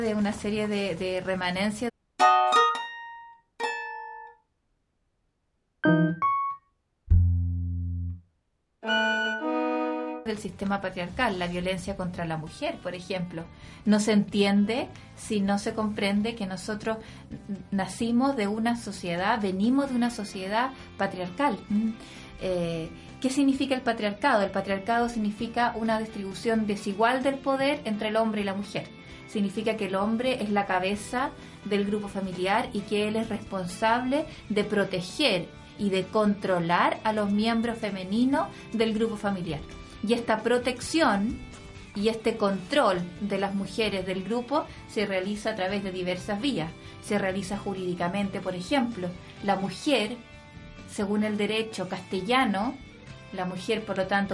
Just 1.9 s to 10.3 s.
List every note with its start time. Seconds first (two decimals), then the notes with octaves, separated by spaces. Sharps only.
2.19 F#4 D#5 A5 C6
2.52 A#4 D#6
2.75 A#5
3.60 A#4 A5
5.84 E3 F3 D#4 G6
6.22 C#6
7.11 F2
8.84 A3 F#6
9.40 B3 D#4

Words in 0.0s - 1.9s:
de una serie de, de remanencias